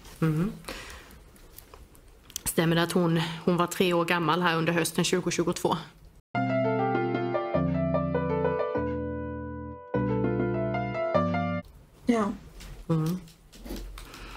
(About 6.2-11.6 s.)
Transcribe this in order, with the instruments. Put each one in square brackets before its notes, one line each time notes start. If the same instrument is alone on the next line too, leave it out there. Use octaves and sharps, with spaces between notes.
[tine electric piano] B2 G3 C4 [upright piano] F5
[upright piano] E5
A4
G4
F4
F4
D5
[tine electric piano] E2 D3 F3 C4 [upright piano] D5
[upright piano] E5
D5
B4
A4
B4
D5
[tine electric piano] E2 B2 A3 D4 [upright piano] B4
[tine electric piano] C2 B2 G3 D4 [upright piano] B4
[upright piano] A4
F4
F4
E5
F5
E5
[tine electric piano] G2 F3 B3 [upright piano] D5
[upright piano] F5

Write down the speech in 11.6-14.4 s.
Ja. Mm.